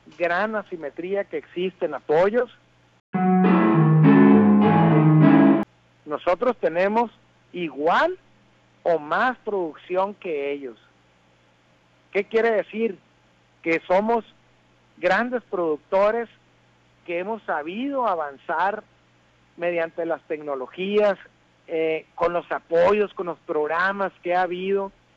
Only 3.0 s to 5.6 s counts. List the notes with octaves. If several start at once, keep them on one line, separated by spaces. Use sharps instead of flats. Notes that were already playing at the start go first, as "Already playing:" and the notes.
F#3
A3 E4 G#4
D#3
G#3 C#4 F#4 A4
G#2
E3 A3 E4 G#4
D#3
G#3 C#4 E4